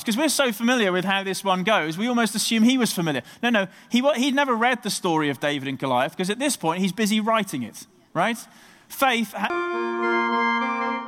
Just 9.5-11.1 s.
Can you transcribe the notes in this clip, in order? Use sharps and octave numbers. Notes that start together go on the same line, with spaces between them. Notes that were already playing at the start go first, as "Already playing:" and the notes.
Already playing: F4 D6
A#3
A#3 C6
A#3 C6
C4 D6
C6
C4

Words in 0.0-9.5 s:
Because we're so familiar with how this one goes, we almost assume he was familiar. No, no, he, he'd never read the story of David and Goliath because at this point he's busy writing it, right? Faith,